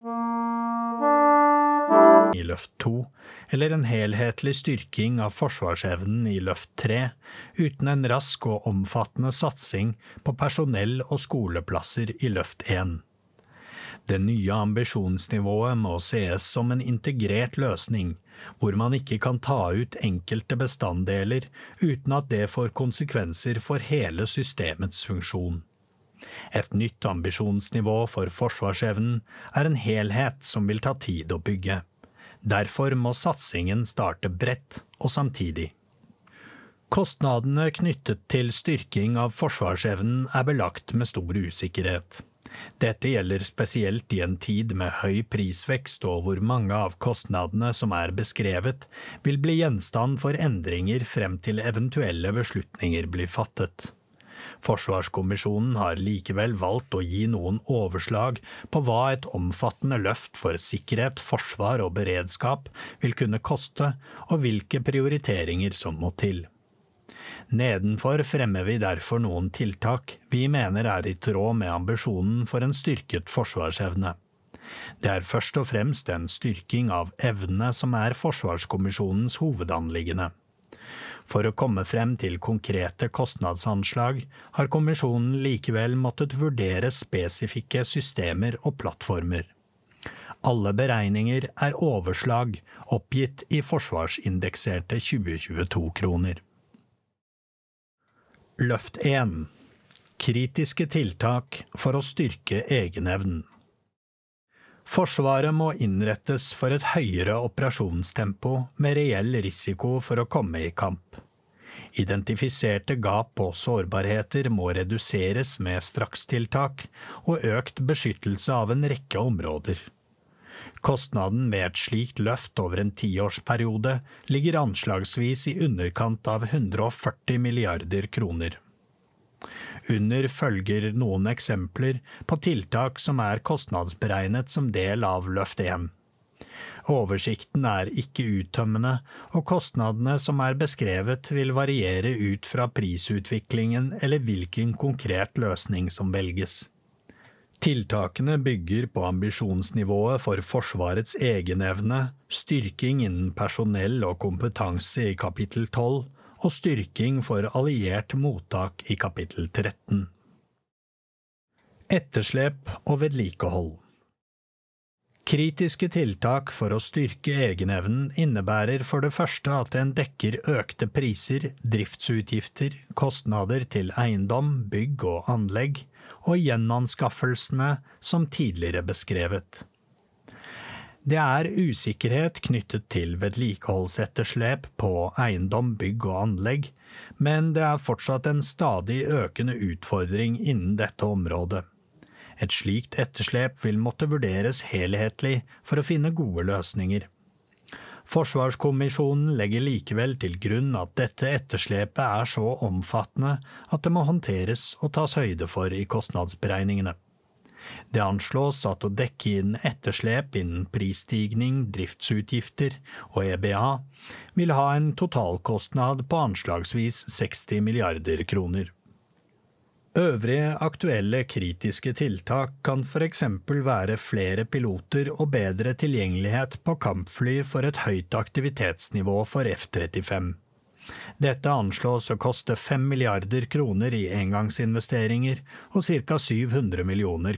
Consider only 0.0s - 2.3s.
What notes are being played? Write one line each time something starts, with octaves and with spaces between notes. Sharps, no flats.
A#3
D4
G3 A3 D4 E4